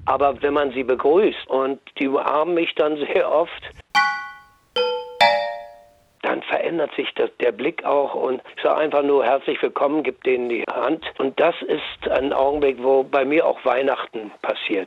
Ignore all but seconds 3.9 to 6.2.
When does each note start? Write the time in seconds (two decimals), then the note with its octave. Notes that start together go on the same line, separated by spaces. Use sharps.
3.95 G#5 C#6 F#6 B6
4.76 B4 A5
5.21 D5 F5 G#5 A#5 A#6